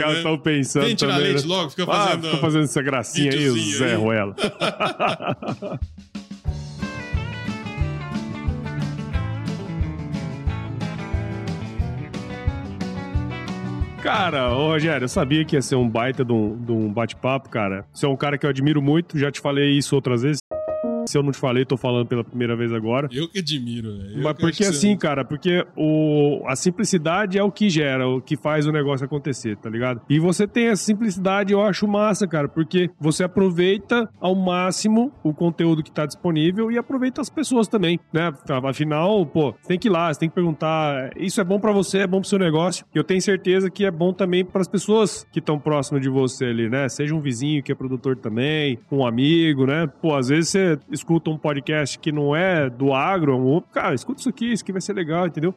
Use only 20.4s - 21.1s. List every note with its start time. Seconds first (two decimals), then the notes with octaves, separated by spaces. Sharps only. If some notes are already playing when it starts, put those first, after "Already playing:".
20.51 D#5
20.68 D#5
20.83 A#3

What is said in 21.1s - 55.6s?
Se eu não te falei, tô falando pela primeira vez agora. Eu que admiro, né? Eu Mas que porque assim, cara, porque o, a simplicidade é o que gera, o que faz o negócio acontecer, tá ligado? E você tem essa simplicidade, eu acho massa, cara, porque você aproveita ao máximo o conteúdo que tá disponível e aproveita as pessoas também, né? Afinal, pô, você tem que ir lá, você tem que perguntar, isso é bom pra você, é bom pro seu negócio. E eu tenho certeza que é bom também para as pessoas que estão próximas de você ali, né? Seja um vizinho que é produtor também, um amigo, né? Pô, às vezes você escuta um podcast que não é do agro, um outro, cara, escuta isso aqui, isso aqui vai ser legal, entendeu?